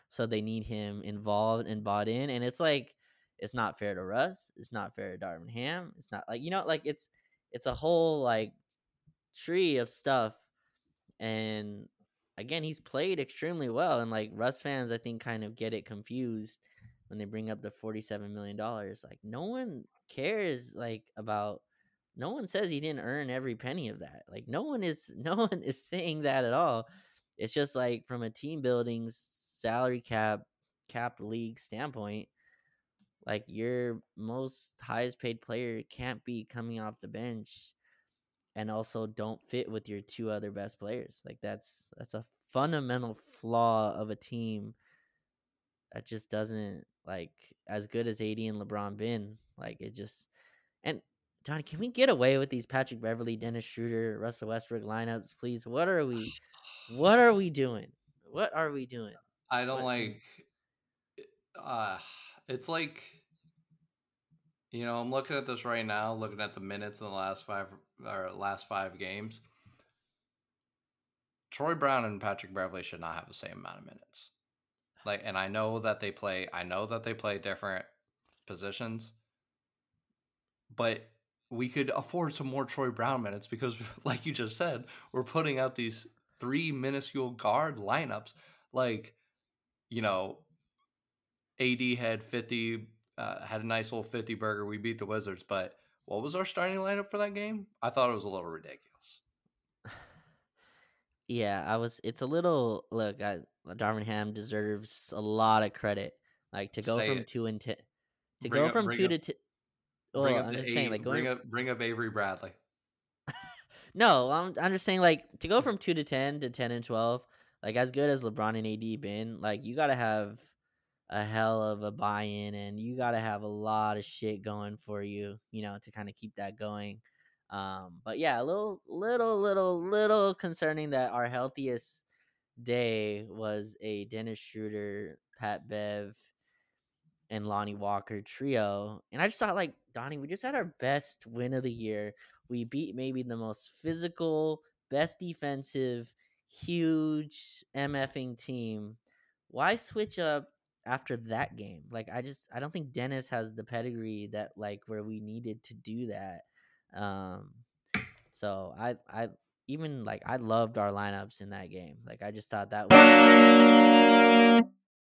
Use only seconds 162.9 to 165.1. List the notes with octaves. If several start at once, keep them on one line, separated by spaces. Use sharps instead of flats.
F#3 A#3 D4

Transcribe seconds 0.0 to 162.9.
so they need him involved and bought in and it's like it's not fair to Russ it's not fair to Darvin Ham it's not like you know like it's it's a whole like tree of stuff and again he's played extremely well and like Russ fans I think kind of get it confused when they bring up the 47 million dollars like no one cares like about no one says he didn't earn every penny of that like no one is no one is saying that at all it's just like from a team building salary cap cap league standpoint, like your most highest paid player can't be coming off the bench and also don't fit with your two other best players. Like that's that's a fundamental flaw of a team that just doesn't like as good as AD and LeBron been. Like it just Johnny, can we get away with these Patrick Beverley, Dennis Schroeder, Russell Westbrook lineups, please? What are we what are we doing? What are we doing? I don't What- like uh it's like you know, I'm looking at this right now, looking at the minutes in the last five or last five games. Troy Brown and Patrick Beverley should not have the same amount of minutes. Like and I know that they play I know that they play different positions, but we could afford some more Troy Brown minutes because like you just said, we're putting out these three minuscule guard lineups like you know, AD had 50, uh, had a nice little 50 burger. We beat the Wizards, but what was our starting lineup for that game? I thought it was a little ridiculous. Yeah, I was. It's a little look. I, Darvin Ham deserves a lot of credit. Like to go Say from it. two and ten, to Bring go up- from two up- to ten. Well, bring up I'm just saying, like going. bring up bring up Avery Bradley. No, I'm I'm just saying like to go from two to ten to ten and twelve. Like as good as LeBron and AD been, like you got to have a hell of a buy-in, and you got to have a lot of shit going for you, you know, to kind of keep that going. Um, but yeah, a little, little, little, little concerning that our healthiest day was a Dennis Schroeder, Pat Bev, and Lonnie Walker trio. And I just thought, like, Donnie, we just had our best win of the year. We beat maybe the most physical, best defensive, huge MFing team. Why switch up after that game? Like, I just, I don't think Dennis has the pedigree that, like, where we needed to do that. Um, so I, I, even like I loved our lineups in that game. Like I just thought that